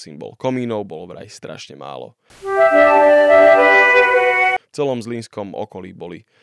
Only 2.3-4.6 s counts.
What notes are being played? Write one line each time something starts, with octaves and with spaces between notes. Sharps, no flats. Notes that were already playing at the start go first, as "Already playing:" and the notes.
G4
E5
D4 E5
A5
D4 D5
G4 E5
B4
F#4
F#4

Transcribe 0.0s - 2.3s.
symbol. Komínov bolo vraj strašne málo.